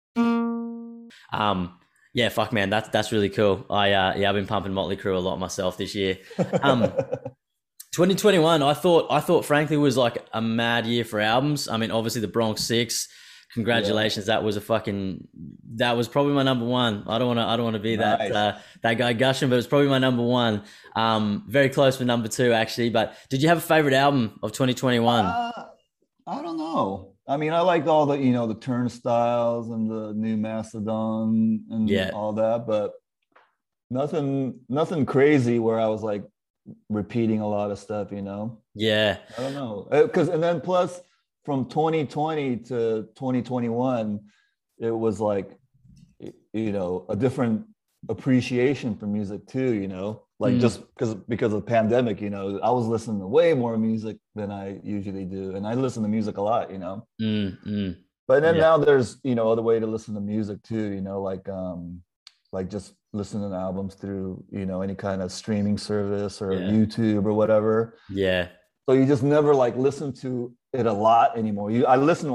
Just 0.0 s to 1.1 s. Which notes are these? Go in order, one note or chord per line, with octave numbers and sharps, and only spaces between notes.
A#3